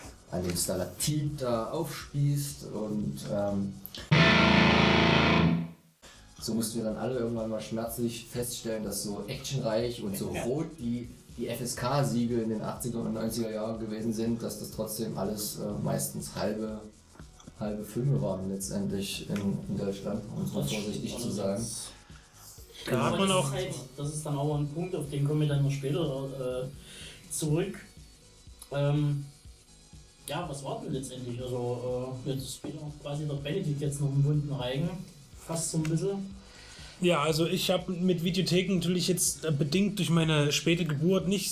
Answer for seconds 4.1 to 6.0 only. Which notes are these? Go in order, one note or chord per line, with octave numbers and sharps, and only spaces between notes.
E2 A3